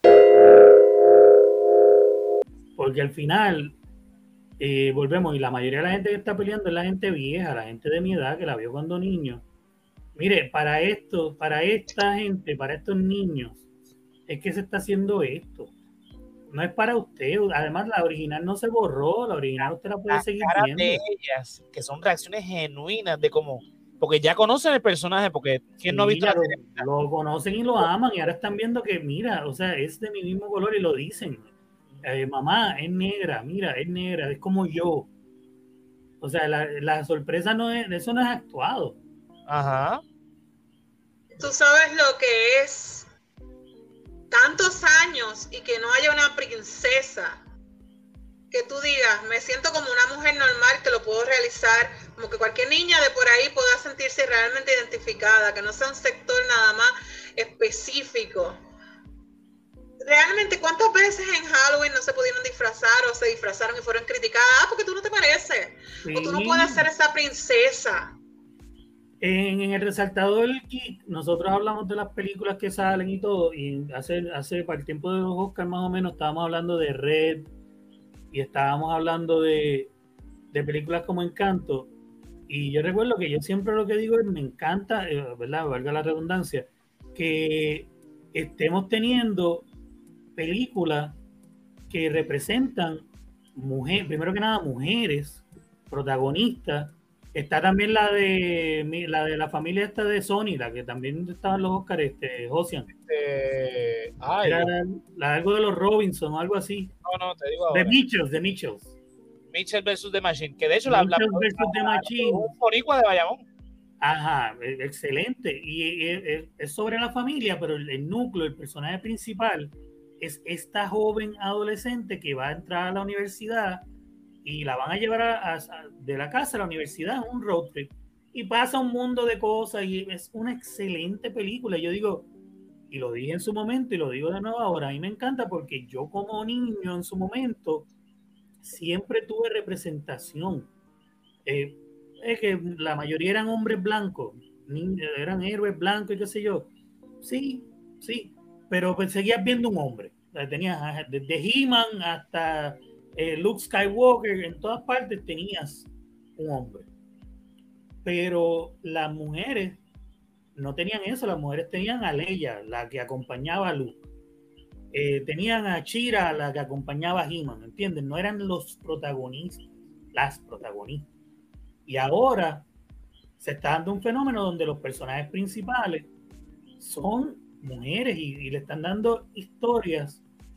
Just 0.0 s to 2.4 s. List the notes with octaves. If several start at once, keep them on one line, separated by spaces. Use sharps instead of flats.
F4 G#4 B4 C5 D#5 F5